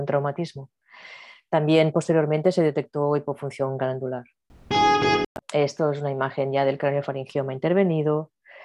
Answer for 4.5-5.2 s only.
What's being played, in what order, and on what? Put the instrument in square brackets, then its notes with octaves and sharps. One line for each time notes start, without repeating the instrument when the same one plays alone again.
[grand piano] D3 F#3 B3 E4 [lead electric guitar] G#4
[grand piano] D3 F#3 B3 E4 [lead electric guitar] G#4